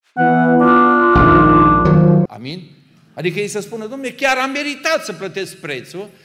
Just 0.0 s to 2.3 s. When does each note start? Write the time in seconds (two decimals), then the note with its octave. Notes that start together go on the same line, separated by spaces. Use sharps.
0.18 E3 B3 F#5
0.61 D4 F4
1.15 A#1 F2 G#2 D#3
1.85 D#3 F3 F#3